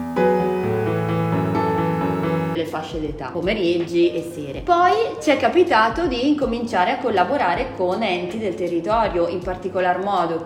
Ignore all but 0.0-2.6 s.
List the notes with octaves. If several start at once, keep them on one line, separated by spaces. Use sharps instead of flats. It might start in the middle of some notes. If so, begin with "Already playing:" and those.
Already playing: E2
F#3 G#4 B4
F#3
A2
E3
E3
F#2
E3 A4
E3
F#2
E3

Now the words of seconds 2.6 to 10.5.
le fasce d'età, pomeriggi e sere. Poi ci è capitato di incominciare a collaborare con enti del territorio, in particolar modo